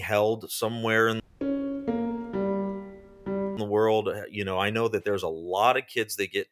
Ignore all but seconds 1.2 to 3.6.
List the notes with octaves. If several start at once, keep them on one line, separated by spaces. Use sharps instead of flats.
C#4
A#3
G3
G3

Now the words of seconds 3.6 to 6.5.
the world? Uh, you know i know that there's a lot of kids that get